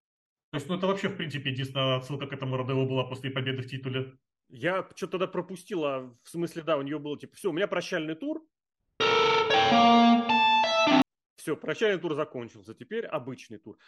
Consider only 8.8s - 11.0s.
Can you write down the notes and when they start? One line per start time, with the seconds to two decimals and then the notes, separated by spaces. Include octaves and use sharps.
9.01 A4 A#4
9.50 C#5 G5
9.72 A#3
10.30 A5
10.64 E5
10.87 C4 D4